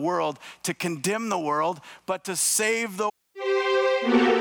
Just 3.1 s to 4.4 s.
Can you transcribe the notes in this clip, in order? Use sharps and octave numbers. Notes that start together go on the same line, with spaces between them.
G4 C5
A#3 B3 F#4 G4 A4 A#4